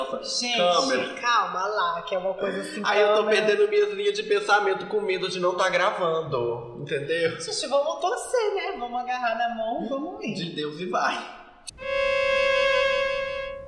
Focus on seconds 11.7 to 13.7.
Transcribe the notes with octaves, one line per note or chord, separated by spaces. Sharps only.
C5 C#5